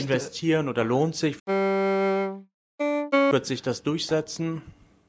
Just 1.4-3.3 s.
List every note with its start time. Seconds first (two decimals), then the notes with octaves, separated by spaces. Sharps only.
1.48 G3
2.80 D4
3.13 C#4